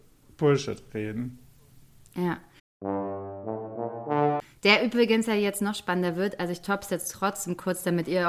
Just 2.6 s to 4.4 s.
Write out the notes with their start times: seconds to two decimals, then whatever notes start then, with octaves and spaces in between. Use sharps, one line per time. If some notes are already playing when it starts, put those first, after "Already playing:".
2.82 G2
3.45 A2
3.76 A#2
4.07 D3